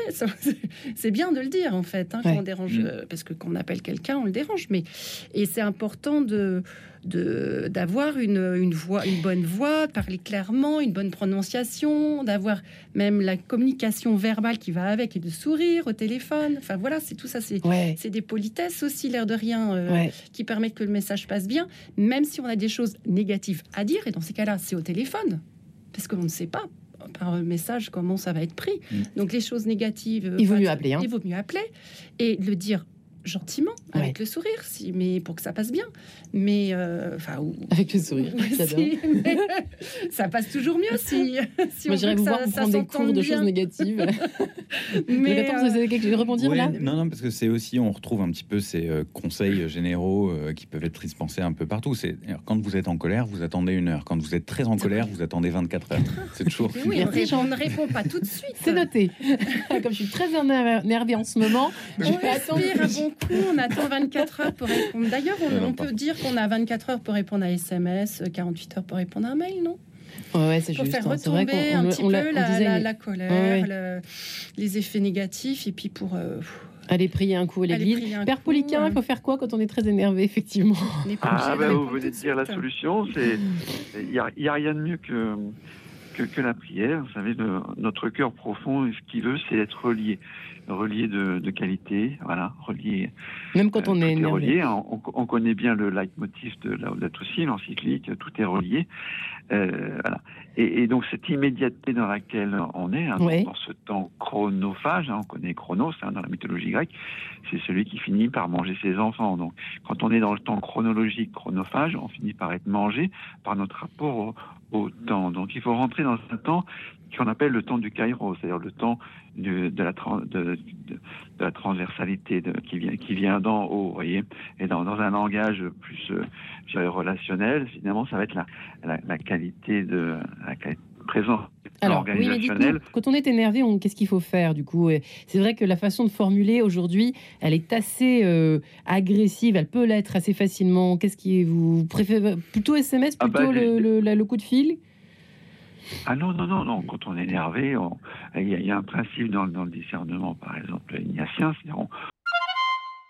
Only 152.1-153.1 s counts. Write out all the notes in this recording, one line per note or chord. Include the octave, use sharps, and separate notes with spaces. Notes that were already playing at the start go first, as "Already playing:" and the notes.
F6
F5
C6
F#5
C6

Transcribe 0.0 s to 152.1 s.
Ça- C'est bien de le dire en fait, hein, quand Ouais. on dérange, Mm. euh, parce que quand on appelle quelqu'un, on le dérange. Mais et c'est important de de- d'avoir une, une voix, une bonne voix, de parler clairement, une bonne prononciation, d'avoir même la communication verbale qui va avec et de sourire au téléphone. Enfin voilà, c'est tout ça, c'est Ouais, c'est des politesses aussi, l'air de rien. euh, ouais. qui permettent que le message passe bien, même si on a des choses négatives à dire. Et dans ces cas-là, c'est au téléphone, parce qu'on ne sait pas par message comment ça va être pris. Mm. Donc les choses négatives, euh, Il vaut mieux appeler, hein. Il vaut mieux appeler et le dire gentiment, avec Ouais. le sourire, si, mais pour que ça passe bien. Mais euh, enfin, ou- Avec le sourire. Si, mais ça passe toujours mieux si, si Moi, veut vous que voir ça, vous ça prendre des cours de choses négatives. Mais, attends, vous euh, avez quelque chose à rebondir là non, non, parce que c'est aussi, on retrouve un petit peu ces euh, conseils généraux euh, qui peuvent être dispensés un peu partout. C'est quand vous êtes en colère, vous attendez une heure. Quand vous êtes très en colère, vous attendez 24 heures. C'est toujours. mais oui, on, on ne répond pas tout de suite. C'est noté. Comme je suis très énervée en ce moment, je On vais attendre. un bon coup, on attend 24 heures pour répondre. D'ailleurs, on, Non, peut dire qu'on a 24 heures pour répondre à SMS, 48 heures pour répondre à un mail, non? Ouais, c'est Pour juste. faire hein. C'est vrai retomber un petit peu on la, disait, la- mais la colère, Ouais, le- les effets négatifs, et puis pour euh, Aller prier un coup à l'église. Père euh, il faut faire quoi quand on est très énervé, effectivement? On n'est pas Ah, ben, vous venez de dire la suite. solution. C'est, il n'y a, il y a rien de mieux que que, que la prière. Vous savez, le- notre cœur profond, ce qu'il veut, c'est être relié, relié de, de qualité, voilà, relié. Même quand euh, on est énervé. relié. On, on connaît bien le leitmotiv de Laudato Si, l'encyclique, tout est relié. Euh, voilà. Et, et donc cette immédiateté dans laquelle on est, hein, dans ce temps chronophage, hein, on connaît Chronos hein, dans la mythologie grecque, c'est celui qui finit par manger ses enfants. Donc quand on est dans le temps chronologique, chronophage, on finit par être mangé par notre rapport au, temps. Donc il faut rentrer dans un temps qu'on appelle le temps du kairos, c'est-à-dire le temps de, la, transversalité qui vient d'en haut, voyez. Et dans, un langage plus euh, relationnel, finalement, ça va être la, la qualité de la qualité présente Alors, oui, mais quand on est énervé, on- qu'est-ce qu'il faut faire du coup? C'est vrai que la façon de formuler aujourd'hui, elle est assez euh, agressive, elle peut l'être assez facilement. Qu'est-ce qui vous préférez Plutôt SMS, Ah plutôt bah, le, j'ai- le- la- le coup de fil? Ah non, non, non, non. Quand on est énervé, on- il y, a- il y a un principe dans, dans le discernement, par exemple, ignatien, c'est-à-dire on,